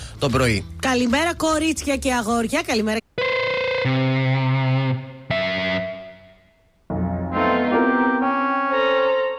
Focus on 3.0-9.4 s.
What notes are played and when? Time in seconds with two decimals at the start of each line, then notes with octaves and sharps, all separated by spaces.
3.18 B4 C5
3.85 C3
5.30 F#2 E5
6.90 B1 F2
7.32 A3 B3 C4 D#4 F4
7.72 C4 E4 F4 G4 A#4
8.22 C#4 G5
8.71 A4 C5 A#5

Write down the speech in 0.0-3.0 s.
το πρωί. Καλημέρα, κορίτσια και αγόρια. Καλημέρα